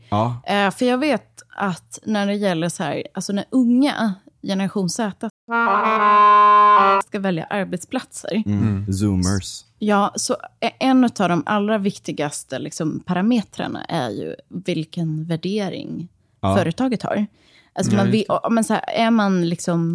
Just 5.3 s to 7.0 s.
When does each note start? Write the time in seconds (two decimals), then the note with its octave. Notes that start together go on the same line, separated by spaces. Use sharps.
5.51 A#3
5.67 G3
5.75 G#3
5.82 A3
5.98 G#3
6.77 G3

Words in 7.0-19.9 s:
ska välja arbetsplatser, Mm. Zoomers. ja, så är en av de allra viktigaste liksom, parametrarna är ju vilken värdering Ja. företaget har. Alltså man vill, ja, men så här, är man liksom...